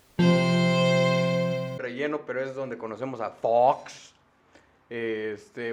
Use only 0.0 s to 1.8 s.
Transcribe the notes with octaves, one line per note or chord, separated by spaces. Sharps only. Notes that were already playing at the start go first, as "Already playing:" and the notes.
C3 F3 C5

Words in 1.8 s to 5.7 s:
relleno, pero es donde conocemos a Fox. Este,